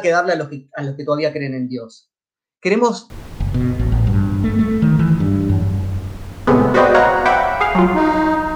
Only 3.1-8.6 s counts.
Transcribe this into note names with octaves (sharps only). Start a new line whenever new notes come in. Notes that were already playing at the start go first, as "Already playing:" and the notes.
F#1
B2
A1
A1
G2
A3
A3
D#3
E3
G2
F#2
A2 C3 G#3 B3
F#4 B4 C5 D5 D#5 G5
C#5 F5 F#5 A#5
E5 F#5 G5 B5 D6
G#4 F5
F#3 F4
D#4